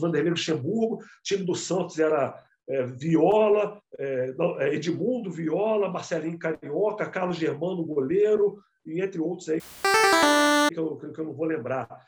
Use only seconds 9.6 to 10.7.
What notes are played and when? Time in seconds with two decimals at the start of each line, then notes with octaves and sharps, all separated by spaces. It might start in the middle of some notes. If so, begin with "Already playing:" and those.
9.85 G4
9.94 A4
10.03 G4
10.13 E4
10.23 D4